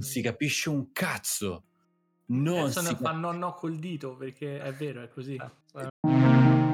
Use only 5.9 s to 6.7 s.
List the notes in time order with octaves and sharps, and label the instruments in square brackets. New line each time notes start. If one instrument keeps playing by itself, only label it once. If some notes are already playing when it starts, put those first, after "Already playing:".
[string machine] C3 [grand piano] D#3
[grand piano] A#3
D#3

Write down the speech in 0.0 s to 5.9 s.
si capisce un cazzo. Non si fa no no col dito perché è vero, è così. Ah,